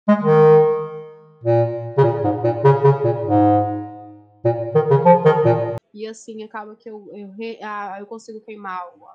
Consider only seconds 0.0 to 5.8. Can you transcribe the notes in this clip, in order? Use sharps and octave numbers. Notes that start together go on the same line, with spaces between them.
G#3
D#3
A#2
C#3
A#2
G#2
A#2
C#3
C#3
A#2
G#2
A#2
D#3
C#3
F3
D#3
A#2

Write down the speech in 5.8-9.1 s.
e assim acaba que eu, eu, ah, eu consigo queimar